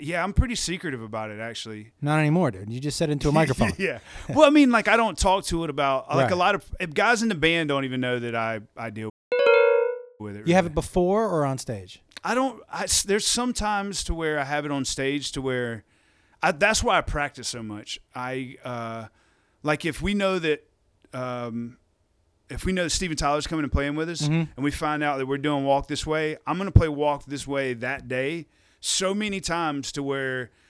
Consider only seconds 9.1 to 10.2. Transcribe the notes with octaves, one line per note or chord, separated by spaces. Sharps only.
B4
C#5
A#4
B4